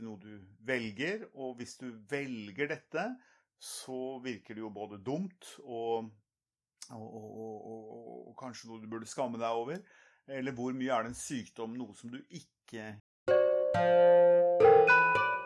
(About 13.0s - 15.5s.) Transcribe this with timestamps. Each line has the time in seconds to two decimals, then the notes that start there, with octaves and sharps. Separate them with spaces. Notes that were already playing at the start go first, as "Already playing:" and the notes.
13.28 F#4 C5 D5
13.74 F3
14.60 E3 A4 A#4 G5
14.87 B5 F#6 D#7
15.15 D5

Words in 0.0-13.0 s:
noe du velger, og hvis du velger dette, så virker det jo både dumt og, og, og kanskje noe du burde skamme deg over. Eller hvor mye er det en sykdom, noe som du ikke